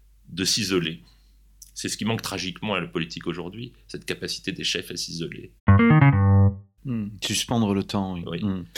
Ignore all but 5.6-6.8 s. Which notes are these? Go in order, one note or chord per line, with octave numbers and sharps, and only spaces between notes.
G2
A#3
D#3
C#3
G2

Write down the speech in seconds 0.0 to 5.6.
de s'isoler. C'est ce qui manque tragiquement à la politique aujourd'hui, cette capacité des chefs à s'isoler.